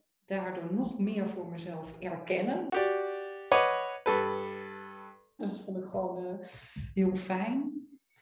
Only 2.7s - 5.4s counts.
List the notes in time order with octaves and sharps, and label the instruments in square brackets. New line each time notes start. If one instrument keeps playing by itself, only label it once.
[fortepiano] F#4 G4 D5
B4 C#5 D#5 F#5 D6
G2 A4 B4